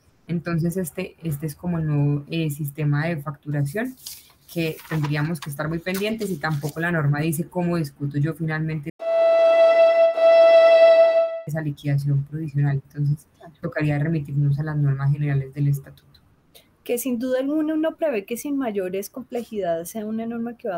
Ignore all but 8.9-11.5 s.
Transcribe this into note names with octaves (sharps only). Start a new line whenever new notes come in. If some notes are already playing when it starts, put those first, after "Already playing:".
E5
E5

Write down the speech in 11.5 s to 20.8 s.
esa liquidación provisional. Entonces, tocaría remitirnos a las normas generales del estatuto. Que sin duda alguna uno prevé que sin mayores complejidades sea una norma que va